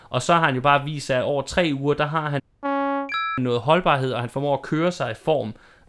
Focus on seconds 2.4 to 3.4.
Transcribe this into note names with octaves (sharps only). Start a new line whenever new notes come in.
C#4
E6 G#6 D7